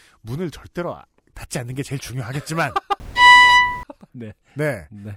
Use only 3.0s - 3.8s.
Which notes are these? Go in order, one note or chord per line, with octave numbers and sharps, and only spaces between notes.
B5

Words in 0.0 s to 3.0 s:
문을 절대로 닫지 않는 게 제일 중요하겠지만,